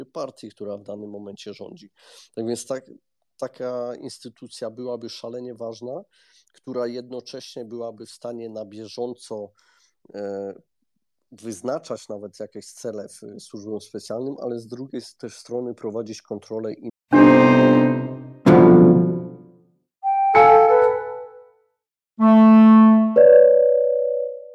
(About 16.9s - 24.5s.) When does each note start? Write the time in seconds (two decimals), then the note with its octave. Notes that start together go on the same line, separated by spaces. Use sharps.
17.13 G1 C3 D4 D#4 C5
18.46 C2 F#2 B2 D3 F3
20.03 G5
20.35 A4 F5 G#5 C#7
20.68 A4 B4
22.20 A3
23.16 B4 C#5 D5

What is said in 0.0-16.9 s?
partii, która w danym momencie rządzi. Tak więc tak, taka instytucja byłaby szalenie ważna która jednocześnie byłaby w stanie na bieżąco e, wyznaczać nawet jakieś cele w służbom specjalnym, ale z drugiej też strony prowadzić kontrolę i